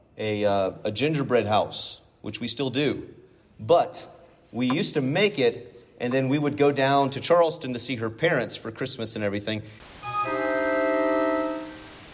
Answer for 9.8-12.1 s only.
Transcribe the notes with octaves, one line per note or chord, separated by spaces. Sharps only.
B2 G#5 D#6
D4 D#4 G4 C5 E5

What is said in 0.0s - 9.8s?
a, uh, a gingerbread house, which we still do. But we used to make it, and then we would go down to Charleston to see her parents for Christmas and everything.